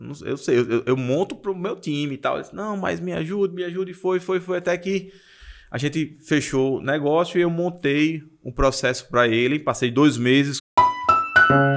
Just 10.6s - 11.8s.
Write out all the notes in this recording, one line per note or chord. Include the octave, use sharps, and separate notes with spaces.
B5
E6
F#6
C#3